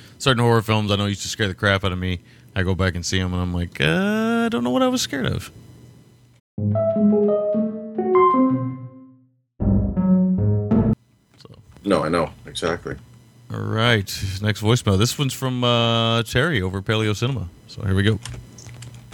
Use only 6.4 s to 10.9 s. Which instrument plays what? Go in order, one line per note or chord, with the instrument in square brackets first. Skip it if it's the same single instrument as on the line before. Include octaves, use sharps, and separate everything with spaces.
[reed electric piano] G#2
E5
G#3
G#4
D#5
A3
F#4
C6
C4
B2
[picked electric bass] E1 A#1 G#2 G3
F#3
G#2
G1 D2 A#2 A3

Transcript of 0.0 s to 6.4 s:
Certain horror films I know used to scare the crap out of me. I go back and see them, and I'm like, uh, I don't know what I was scared of.